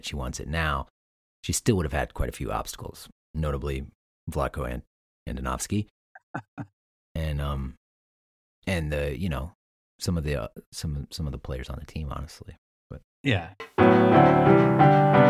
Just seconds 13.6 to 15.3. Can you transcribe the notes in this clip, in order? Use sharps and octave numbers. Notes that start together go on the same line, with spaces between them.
A2 F#3 B3
D2 D3 F#3 C4 E4
C3 E3 G3
D3 G3 D4 G4
C3 G3 B3 D4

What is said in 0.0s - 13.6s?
she wants it now. She still would have had quite a few obstacles, notably Vlatko and Andonovski, and um, and the you know some of the uh, some some of the players on the team, honestly. Yeah.